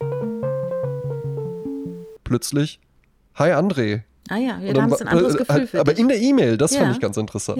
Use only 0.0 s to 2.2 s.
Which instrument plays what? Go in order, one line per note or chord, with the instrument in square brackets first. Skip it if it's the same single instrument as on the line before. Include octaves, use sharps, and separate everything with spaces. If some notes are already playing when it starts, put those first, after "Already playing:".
[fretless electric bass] C#3 [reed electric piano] A#4
[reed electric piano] B4
[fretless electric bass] A3 [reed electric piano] A#4
[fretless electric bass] C#3 [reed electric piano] C5
[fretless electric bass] F3
[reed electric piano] C5
[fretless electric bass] C#3 [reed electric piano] B4
[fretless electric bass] C#3
[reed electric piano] A#4
[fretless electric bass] C#3
[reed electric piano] A4
[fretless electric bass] F3
C#4
F3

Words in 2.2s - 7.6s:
plötzlich, Hi André. Ah ja, da haben sie ein anderes äh, Gefühl für Aber dich. in der E-Mail, das Ja. fand ich ganz interessant.